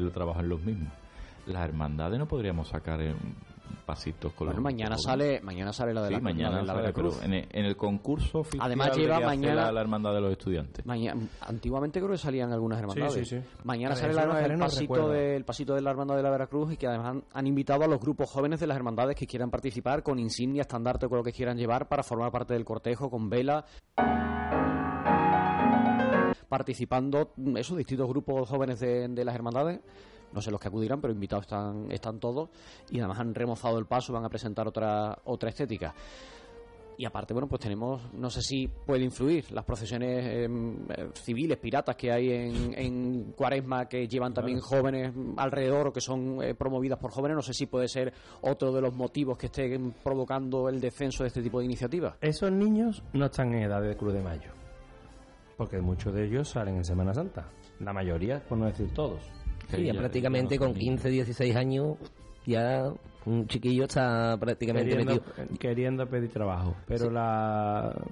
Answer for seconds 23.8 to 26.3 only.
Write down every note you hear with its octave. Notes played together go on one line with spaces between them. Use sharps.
D#2 C#3 G#3 F#5
F2 D#3 G#3 C#4
F#2 D#3 F#3 C#4 G#5
G#5
F#5
G#5
A#2 G#3 C4 G#5
F#5
F#5
C5
C3 F#3 A#3 C#5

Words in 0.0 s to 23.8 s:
el trabajo en los mismos. Las hermandades no podríamos sacar en pasitos con Bueno, los mañana sale, mañana sale la de Sí, la, mañana la de la sale, Veracruz. pero en el, en el concurso oficial Además lleva mañana- la, hermandad de los estudiantes. Mañana, antiguamente creo que salían algunas hermandades. Sí, sí, sí. Mañana de sale la- el, pasito recuerdo. del pasito de la hermandad de la Veracruz y que además han, han invitado a los grupos jóvenes de las hermandades que quieran participar con insignia, estandarte o con lo que quieran llevar para formar parte del cortejo con vela,